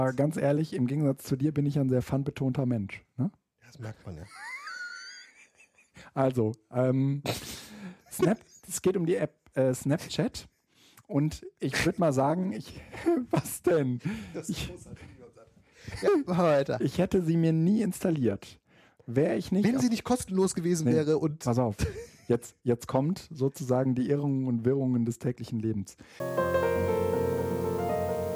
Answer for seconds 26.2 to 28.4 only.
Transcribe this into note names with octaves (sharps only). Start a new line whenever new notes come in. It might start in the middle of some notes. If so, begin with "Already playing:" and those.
Already playing: C3 F3 C#5 D#5
F2 C5
C5
A#4
F#1
A4
C3 A#4
A#4
F3
A4
F5
F2 D#5
A#4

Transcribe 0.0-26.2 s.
aber ganz ehrlich, im Gegensatz zu dir bin ich ein sehr fun-betonter Mensch. Ne? das merkt man ja. Also, ähm, Snap, es geht um die App äh, Snapchat. Und ich würde mal sagen, ich, was denn? Ich, ja weiter. ich hätte sie mir nie installiert. Wäre ich nicht. Wenn sie nicht kostenlos gewesen Nee. wäre und Pass auf, jetzt, jetzt kommt sozusagen die Irrungen und Wirrungen des täglichen Lebens.